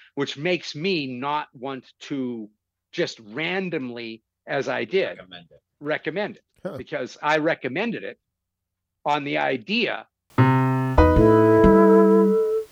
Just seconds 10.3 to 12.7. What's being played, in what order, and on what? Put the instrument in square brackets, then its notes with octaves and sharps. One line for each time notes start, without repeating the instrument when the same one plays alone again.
[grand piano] C3
[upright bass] E2 [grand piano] D#4 B4
[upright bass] A2 [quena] E4 [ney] A4
[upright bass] G3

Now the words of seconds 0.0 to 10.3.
which makes me not want to just randomly, as I did, recommend it, recommend it because I recommended it on the idea